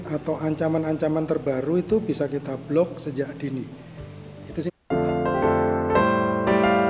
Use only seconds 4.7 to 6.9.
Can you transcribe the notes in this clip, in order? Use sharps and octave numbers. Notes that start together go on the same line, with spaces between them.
F2 D3 F3 A3 F5
F5
C5
G4
F2 D3 F3 A3 A4
A4
A2 G3 C5
A2 G3 D5
F5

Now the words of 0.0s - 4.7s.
atau ancaman-ancaman terbaru itu bisa kita blok sejak dini. Itu sih